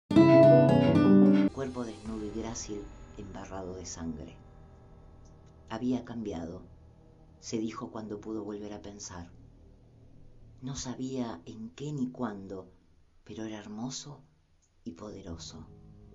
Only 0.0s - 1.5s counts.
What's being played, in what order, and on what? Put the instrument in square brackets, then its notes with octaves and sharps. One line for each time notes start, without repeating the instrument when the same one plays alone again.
[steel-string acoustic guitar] D4
[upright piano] C#3 [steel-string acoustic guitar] E4
[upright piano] C#3
[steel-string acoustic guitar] D4
[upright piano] B3
[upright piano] E2 [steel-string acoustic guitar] C#4
[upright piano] E2
[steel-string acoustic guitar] D4
[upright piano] G3
C#4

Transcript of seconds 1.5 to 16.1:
cuerpo desnudo y grácil embarrado de sangre. Había cambiado, se dijo cuando pudo volver a pensar no sabía en qué ni cuándo, pero era hermoso y poderoso.